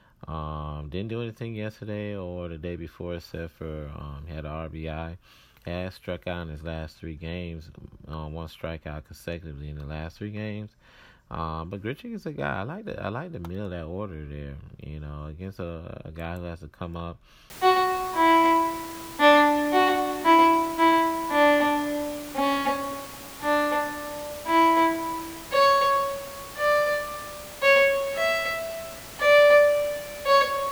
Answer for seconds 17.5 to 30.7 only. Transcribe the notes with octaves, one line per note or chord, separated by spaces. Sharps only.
F#4
E4
D4
F#4
E4
E4
D4
C#4
D4
E4
C#5
D5
C#5
E5
D5
C#5